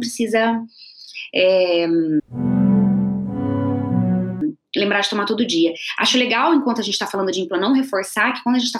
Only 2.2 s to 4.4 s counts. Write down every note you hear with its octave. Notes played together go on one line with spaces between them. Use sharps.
F1 F2 G3 A3 B3
E2 G#2 C#3 B3
A#2 F#3